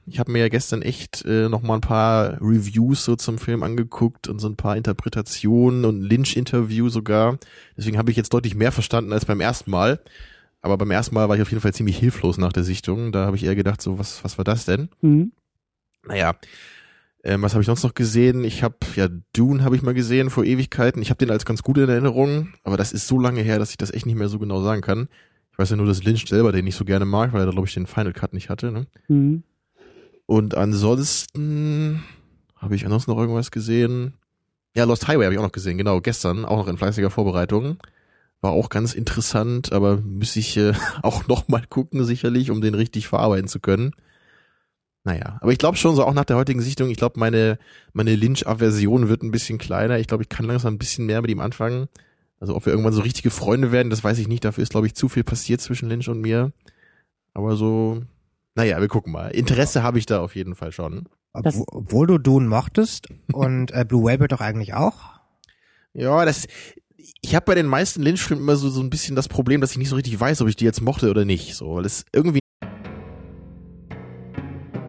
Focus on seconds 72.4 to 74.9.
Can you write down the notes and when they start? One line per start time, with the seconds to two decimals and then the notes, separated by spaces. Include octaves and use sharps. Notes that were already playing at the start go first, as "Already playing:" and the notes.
72.62 A#1 G#2 F#3
72.84 F1 C2 F2 D3
73.90 B1 F#2
74.37 F2 C#3 C4 C#4
74.74 B2 D#3 G3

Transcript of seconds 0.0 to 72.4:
Ich habe mir ja gestern echt äh, noch mal ein paar Reviews so zum Film angeguckt und so ein paar Interpretationen und Lynch-Interview sogar. Deswegen habe ich jetzt deutlich mehr verstanden als beim ersten Mal. Aber beim ersten Mal war ich auf jeden Fall ziemlich hilflos nach der Sichtung. Da habe ich eher gedacht, so was, was war das denn? Mhm. Naja, ähm, was habe ich sonst noch gesehen? Ich habe ja Dune habe ich mal gesehen vor Ewigkeiten. Ich habe den als ganz gut in Erinnerung, aber das ist so lange her, dass ich das echt nicht mehr so genau sagen kann. Ich weiß ja nur, dass Lynch selber den nicht so gerne mag, weil er da glaube ich den Final Cut nicht hatte. Ne? Mhm. Und ansonsten habe ich ansonsten noch irgendwas gesehen. Ja, Lost Highway habe ich auch noch gesehen, genau, gestern, auch noch in fleißiger Vorbereitung. War auch ganz interessant, aber müsste ich äh, auch noch mal gucken, sicherlich, um den richtig verarbeiten zu können. Naja, aber ich glaube schon, so auch nach der heutigen Sichtung, ich glaube, meine, meine Lynch-Aversion wird ein bisschen kleiner. Ich glaube, ich kann langsam ein bisschen mehr mit ihm anfangen. Also ob wir irgendwann so richtige Freunde werden, das weiß ich nicht. Dafür ist, glaube ich, zu viel passiert zwischen Lynch und mir. Aber so, naja, wir gucken mal. Interesse habe ich da auf jeden Fall schon. Das- Obwohl, obwohl du Dune mochtest und äh, Blue Whale doch eigentlich auch. Ja, das. Ich habe bei den meisten Lynch-Filmen immer so so ein bisschen das Problem, dass ich nicht so richtig weiß, ob ich die jetzt mochte oder nicht, so, weil es irgendwie